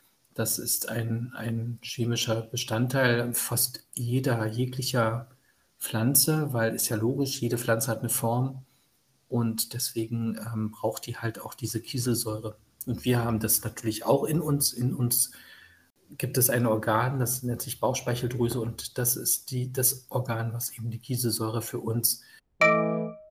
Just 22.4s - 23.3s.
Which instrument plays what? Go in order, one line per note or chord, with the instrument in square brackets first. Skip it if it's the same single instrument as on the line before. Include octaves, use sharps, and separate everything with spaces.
[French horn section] E3 A3 [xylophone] D#5 E6 A#6 [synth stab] D6